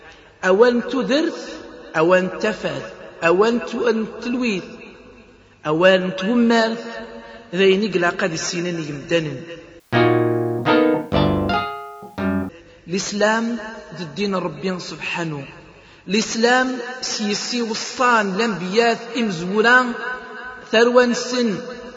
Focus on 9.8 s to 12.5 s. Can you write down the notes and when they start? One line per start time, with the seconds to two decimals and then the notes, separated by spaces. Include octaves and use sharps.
9.93 A#2 A#3 D#4 F#4
10.65 D#3 A#3 B3 D#4 A4 A#4
11.12 G1 D2 D5 E5 A5
11.49 G#4 F5
12.18 F#2 G3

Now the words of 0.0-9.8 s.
أوان تودرت أوان تفاد أوان تلويث أوان تومالث ذاين قلا قد السنين يمدنن.